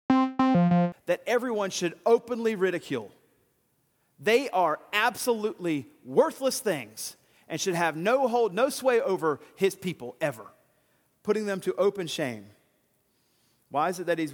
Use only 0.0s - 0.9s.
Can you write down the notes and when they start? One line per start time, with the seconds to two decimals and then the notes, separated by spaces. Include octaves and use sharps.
0.10 C4
0.39 C4
0.54 F3
0.71 F3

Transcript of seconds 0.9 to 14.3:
that everyone should openly ridicule. They are absolutely worthless things and should have no hold, no sway over his people ever, putting them to open shame. Why is it that he's